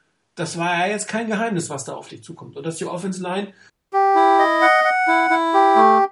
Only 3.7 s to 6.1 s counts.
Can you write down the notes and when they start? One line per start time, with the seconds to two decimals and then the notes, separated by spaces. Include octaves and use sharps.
3.93 G4
4.15 E4
4.39 D#5
4.61 F#5
4.85 F#5
5.08 E4
5.30 E4
5.54 G4
5.76 A3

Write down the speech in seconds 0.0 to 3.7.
das war ja jetzt kein Geheimnis, was da auf dich zukommt. Und dass die Offense Line